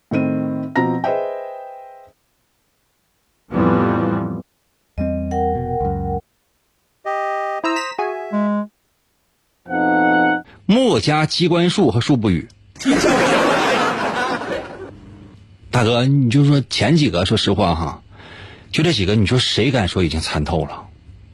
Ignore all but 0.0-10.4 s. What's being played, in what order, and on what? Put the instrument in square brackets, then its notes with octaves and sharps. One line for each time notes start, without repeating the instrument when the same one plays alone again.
[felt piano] A2 D#3 C4 D#7
B2 F3 C4 A#5 A#6
G#4 B4 C5 D#5 E5 G5
[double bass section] F2 A2 E3 F3 G3 B3
[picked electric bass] E2 G3 C4 [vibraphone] D#5
[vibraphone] A#4 F#5 G5
[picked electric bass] F1 B2
C#2 F#2
[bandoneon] G4 D#5
[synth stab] E4 A#5 E6 [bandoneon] C5 D#6
[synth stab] A#5 B6 E7
[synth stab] F#4 G#4 G#5 [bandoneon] E5
[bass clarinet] G#3
[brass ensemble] F2 B2 F3 D#4 F#5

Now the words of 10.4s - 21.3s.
墨家机关术和术不语。”大哥，你就说前几个，说实话哈，就这几个，你说谁敢说已经参透了？